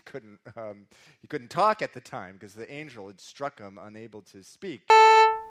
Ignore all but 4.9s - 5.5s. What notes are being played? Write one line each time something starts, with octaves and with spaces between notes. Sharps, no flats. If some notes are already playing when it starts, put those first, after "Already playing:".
Already playing: A4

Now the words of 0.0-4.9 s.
he, couldn't, um, he couldn't talk at the time because the angel had struck him unable to speak.